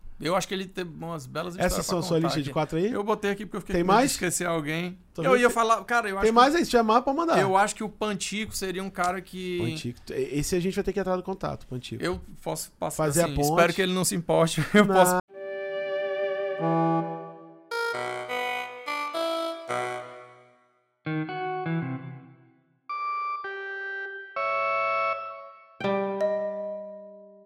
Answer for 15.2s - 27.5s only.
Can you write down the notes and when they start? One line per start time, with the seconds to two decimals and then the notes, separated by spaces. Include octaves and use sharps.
15.33 G4 D5
16.60 E3
17.71 A#4
17.93 B2
18.29 B3
18.87 D4
19.14 E4
19.69 B2
21.06 D#3
21.29 F#4
21.66 E3
21.82 C3
22.89 D6
23.44 G4
24.36 C#5 E5
25.80 G3 G5
26.21 D#5